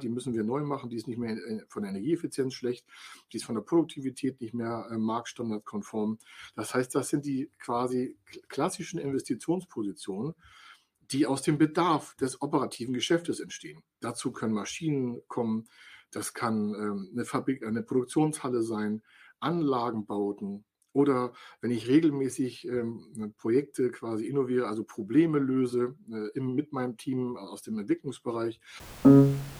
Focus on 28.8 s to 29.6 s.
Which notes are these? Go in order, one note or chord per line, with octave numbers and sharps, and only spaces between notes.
C#3